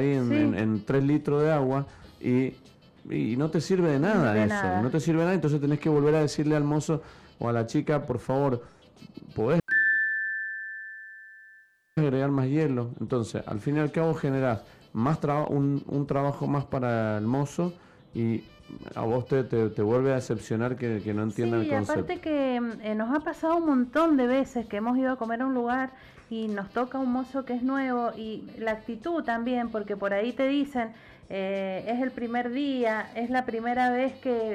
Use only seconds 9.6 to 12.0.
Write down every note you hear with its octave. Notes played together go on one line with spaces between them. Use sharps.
G6 A6